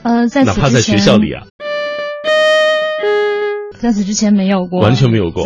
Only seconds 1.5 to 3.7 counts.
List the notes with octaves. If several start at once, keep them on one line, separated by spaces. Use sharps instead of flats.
D5
D#5
G#4